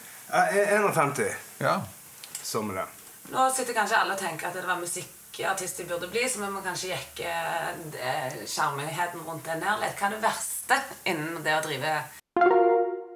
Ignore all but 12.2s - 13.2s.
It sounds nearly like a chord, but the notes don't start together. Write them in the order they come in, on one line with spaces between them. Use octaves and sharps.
F4 F5 F#4 A#4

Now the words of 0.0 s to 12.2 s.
Jeg er 51 Ja. sommeren. nå sitter kanskje alle og tenker at det var musikkartist de burde bli, så vi må kanskje jekke eh, sjarmigheten rundt det ned litt. Hva er det verste innen det å drive